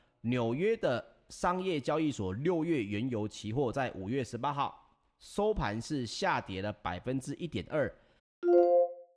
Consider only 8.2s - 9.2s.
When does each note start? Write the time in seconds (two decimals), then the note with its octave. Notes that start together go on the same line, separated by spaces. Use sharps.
8.43 F4
8.48 F5
8.53 C5
8.58 F5
8.63 C5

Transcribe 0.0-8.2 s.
纽约的。商业交易所六月原油期货在五月十八号收盘是下跌了百分之一点二，